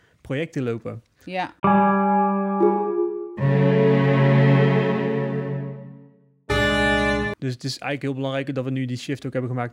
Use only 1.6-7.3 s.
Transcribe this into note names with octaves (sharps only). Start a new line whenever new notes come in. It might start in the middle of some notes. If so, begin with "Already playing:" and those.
G3 G#5 D6
F4 G#4
C#3 F#3 A3
C2 A#2 D#3 G#3 D4 G#4